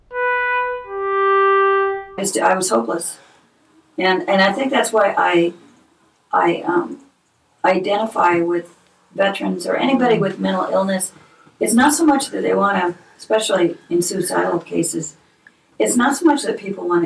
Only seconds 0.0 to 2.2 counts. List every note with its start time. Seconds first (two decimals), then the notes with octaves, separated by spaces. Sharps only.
0.13 B4
0.87 G4